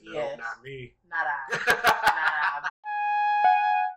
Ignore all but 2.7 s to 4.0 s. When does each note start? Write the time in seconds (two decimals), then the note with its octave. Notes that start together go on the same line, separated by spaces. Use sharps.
2.86 G#5
3.44 F#5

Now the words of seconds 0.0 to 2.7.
"No, Yes. not me." Not I. Not I.